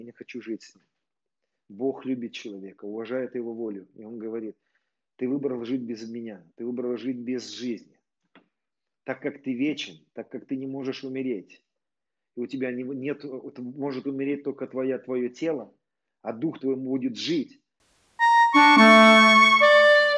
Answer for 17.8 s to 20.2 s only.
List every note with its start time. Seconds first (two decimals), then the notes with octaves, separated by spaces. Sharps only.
18.20 A#5
18.54 D4 C#6
18.78 A3 C#6
19.61 D5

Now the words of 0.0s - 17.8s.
не хочу жить с ним. Бог любит человека, уважает его волю. И он говорит, ты выбрал жить без меня, ты выбрал жить без жизни. Так как ты вечен, так как ты не можешь умереть, и у тебя не, нет, может умереть только твое, твое тело, а дух твой будет жить,